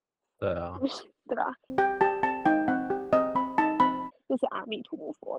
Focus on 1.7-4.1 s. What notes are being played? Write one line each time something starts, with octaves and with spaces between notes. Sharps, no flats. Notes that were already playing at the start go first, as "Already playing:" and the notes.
Already playing: C4
G4 G5
G4 A5
C4 A5
D#4 G5
C4 F#5
G4
C4 D#5
C4 B5
D#4 A5
C4 B5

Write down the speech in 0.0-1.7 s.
对啊，对吧？